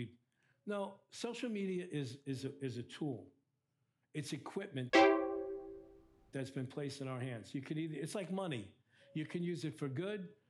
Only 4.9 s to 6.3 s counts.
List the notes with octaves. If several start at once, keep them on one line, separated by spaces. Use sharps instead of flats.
E4 G4 C5 C#5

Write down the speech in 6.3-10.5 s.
that's been placed in our hands. You can either, it's like money. You can use it for good